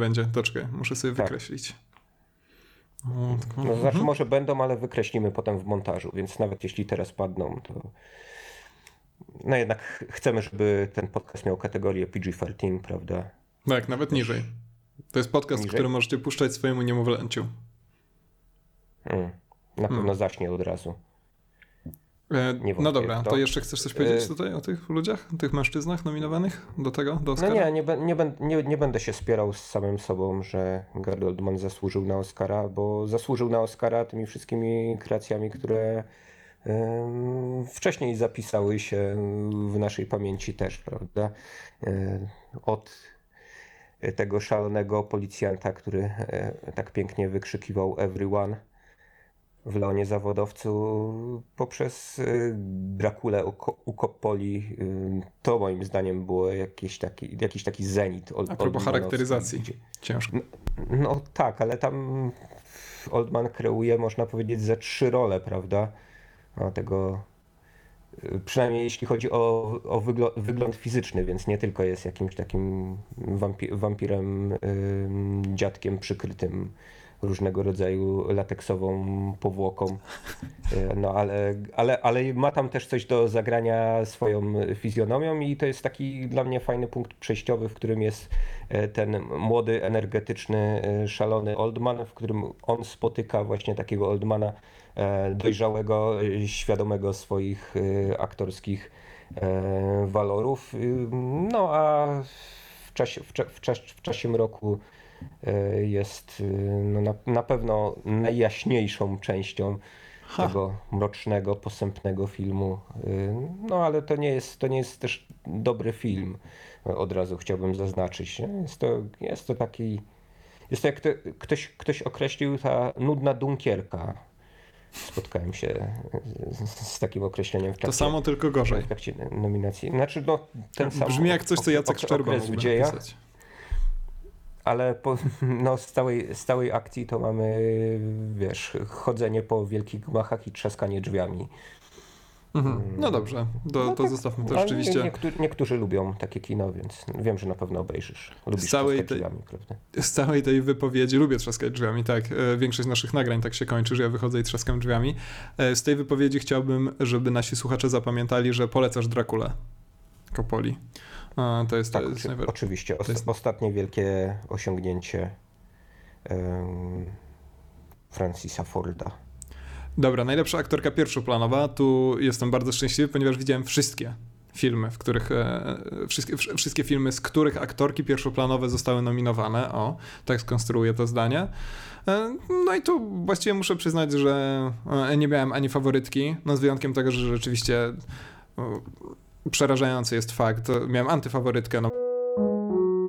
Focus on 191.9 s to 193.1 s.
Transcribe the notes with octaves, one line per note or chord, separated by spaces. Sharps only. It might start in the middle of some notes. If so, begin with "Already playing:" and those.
Already playing: B3
G#3
F#3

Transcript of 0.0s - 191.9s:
będzie. To czekaj, muszę sobie Tak. wykreślić. O, tylko- No, znaczy może będą, ale wykreślimy potem w montażu, więc nawet jeśli teraz padną, to no jednak ch- chcemy, żeby ten podcast miał kategorię PG-13, prawda? Tak, nawet niżej. To jest podcast, Niżej? który możecie puszczać swojemu niemowlęciu. Mm. Na pewno zaśnie od razu. E, Nie no dobra, kto. to jeszcze chcesz coś powiedzieć E, tutaj o tych ludziach, tych mężczyznach nominowanych do tego, do No Oscara? nie, nie, nie, ben- nie, nie będę się spierał z samym sobą, że Gary Oldman zasłużył na Oscara, bo zasłużył na Oscara tymi wszystkimi kreacjami, które wcześniej zapisały się w naszej pamięci też, prawda? E, Od tego szalonego policjanta, który e, tak pięknie wykrzykiwał everyone, w Leonie Zawodowcu poprzez y, Drakulę u, Ko- u Coppoli. y, To moim zdaniem było jakiś taki, jakiś taki zenit. Old, A propos charakteryzacji. Ciężko. No tak, ale tam Oldman kreuje, można powiedzieć, ze trzy role, prawda? No, tego, y, przynajmniej jeśli chodzi o, o wyglo, wygląd fizyczny, więc nie tylko jest jakimś takim wampi, wampirem, ym, dziadkiem przykrytym różnego rodzaju lateksową powłoką. Y, No ale, ale, ale ma tam też coś do zagrania swoją fizjonomią i to jest taki dla mnie fajny punkt przejściowy, w którym jest e, ten młody, energetyczny, e, szalony Oldman, w którym on spotyka właśnie takiego Oldmana e, dojrzałego, e, świadomego swoich e, aktorskich e, walorów. Y, No a w czasie, w, cza- w, czasie, w czasie mroku e, jest y, no, na, na pewno najjaśniejszą częścią Ha. tego mrocznego, posępnego filmu. Y, No ale to nie jest, to nie jest też dobry film. Od razu chciałbym zaznaczyć. Jest to, jest to taki. Jest to jak to, ktoś, ktoś określił ta nudna dunkierka. Spotkałem się z, z takim określeniem w To trakcie, samo, tylko gorzej. w trakcie nominacji. Znaczy, no, ten sam Brzmi jak coś, co Jacek Szczerba dziejach, napisać. Ale po, no, z, całej, z całej akcji to mamy, wiesz, chodzenie po wielkich gmachach i trzaskanie drzwiami. Mhm. No dobrze, to, No to tak, zostawmy to rzeczywiście. Niektórzy, niektórzy lubią takie kino, więc wiem, że na pewno obejrzysz. Lubisz całej trzaskać tej- drzwiami, prawda? Z całej tej wypowiedzi lubię trzaskać drzwiami, tak. E, Większość naszych nagrań tak się kończy, że ja wychodzę i trzaskam drzwiami. E, Z tej wypowiedzi chciałbym, żeby nasi słuchacze zapamiętali, że polecasz Drakulę. Kopoli. E, To jest, to Tak, jest oczy, oczywiście. Os- jest- Ostatnie wielkie osiągnięcie em, Francisa Forda. Dobra, najlepsza aktorka pierwszoplanowa. Tu jestem bardzo szczęśliwy, ponieważ widziałem wszystkie filmy, w których e, wszystkie, wsz- wszystkie filmy, z których aktorki pierwszoplanowe zostały nominowane. O, tak skonstruuję to zdanie. E, No i tu właściwie muszę przyznać, że e, nie miałem ani faworytki, no z wyjątkiem tego, że rzeczywiście przerażający jest fakt. Miałem antyfaworytkę, no